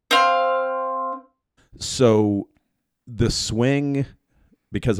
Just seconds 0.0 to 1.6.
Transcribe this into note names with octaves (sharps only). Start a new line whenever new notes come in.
C4 F5